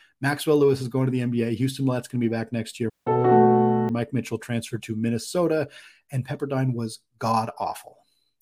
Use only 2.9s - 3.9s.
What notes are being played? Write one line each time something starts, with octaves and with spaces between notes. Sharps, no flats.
B2 A4
F#4
A3